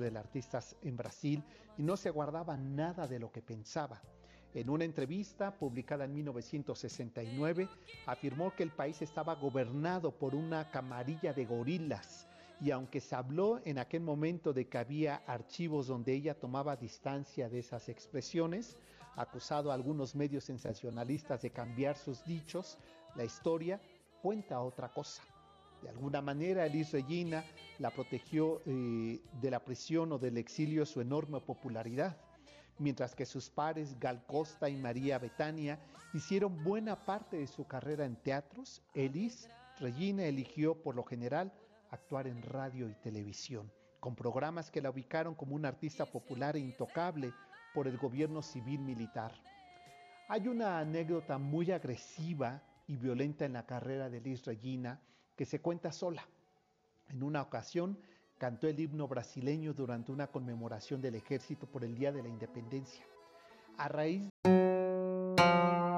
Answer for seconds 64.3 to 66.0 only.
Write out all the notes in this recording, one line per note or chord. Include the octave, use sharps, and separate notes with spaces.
F#3
F3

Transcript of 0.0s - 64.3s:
de artistas en Brasil y no se guardaba nada de lo que pensaba. En una entrevista publicada en 1969, afirmó que el país estaba gobernado por una camarilla de gorilas y aunque se habló en aquel momento de que había archivos donde ella tomaba distancia de esas expresiones, acusado a algunos medios sensacionalistas de cambiar sus dichos, la historia cuenta otra cosa. De alguna manera, Elis Regina la protegió eh, de la prisión o del exilio su enorme popularidad, mientras que sus pares Gal Costa y María Betania hicieron buena parte de su carrera en teatros, Elis Regina eligió por lo general actuar en radio y televisión, con programas que la ubicaron como un artista popular e intocable por el gobierno civil militar. Hay una anécdota muy agresiva y violenta en la carrera de Liz Regina que se cuenta sola. En una ocasión cantó el himno brasileño durante una conmemoración del ejército por el Día de la Independencia. A raíz